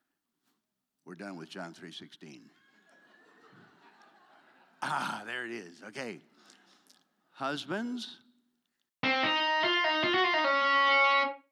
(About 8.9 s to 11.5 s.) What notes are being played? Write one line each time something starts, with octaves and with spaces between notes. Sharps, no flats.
C4
D#4
F4
D#4
F4
F#4
F4
D#4
C#4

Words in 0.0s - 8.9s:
We're done with John 3:16. ah, there it is. Okay. Husbands,